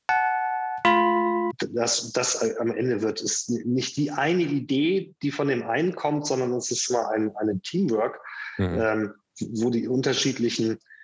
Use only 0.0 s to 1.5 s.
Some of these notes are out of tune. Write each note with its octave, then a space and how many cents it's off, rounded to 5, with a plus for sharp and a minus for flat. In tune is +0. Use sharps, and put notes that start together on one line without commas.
F#5 +0 A5 -25
A3 -35 F4 +0 B5 +0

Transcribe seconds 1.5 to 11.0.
das, das am Ende wird ist nicht die eine Idee, die von dem einen kommt, sondern es ist mal ein, eine Teamwork, mhm. ähm, wo die unterschiedlichen,